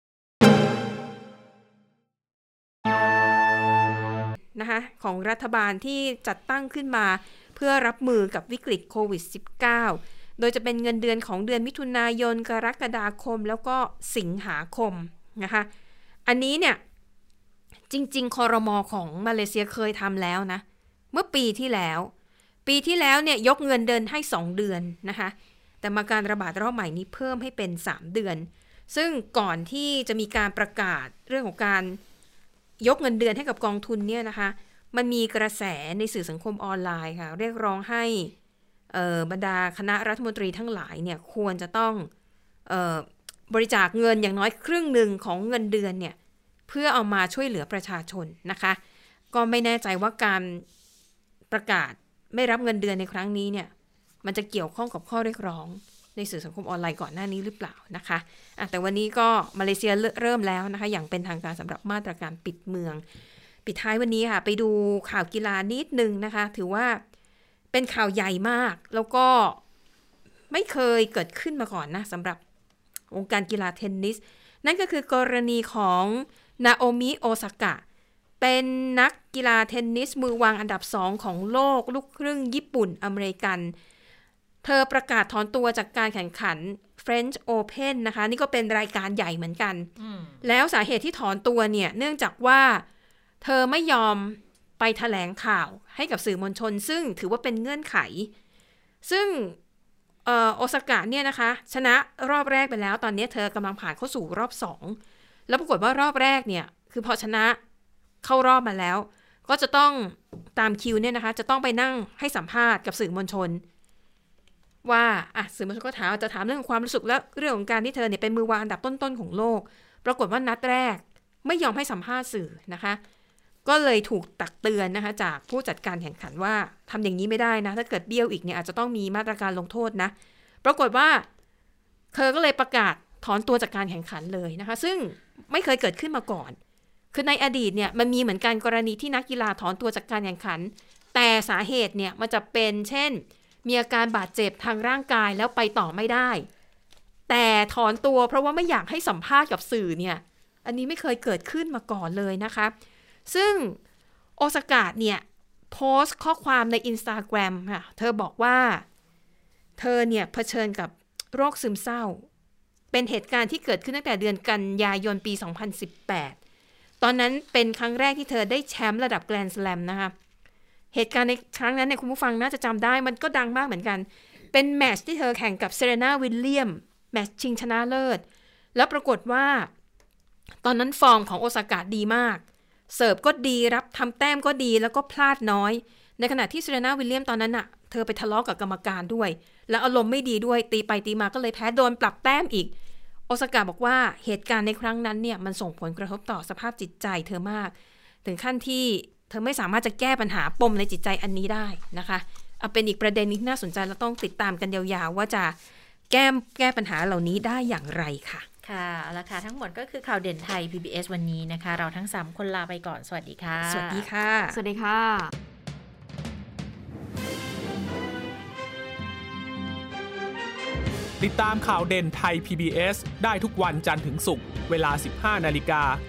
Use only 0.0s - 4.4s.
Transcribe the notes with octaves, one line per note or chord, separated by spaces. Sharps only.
A#2 D3 G#3 C5 G5 E6
A2 A3 A5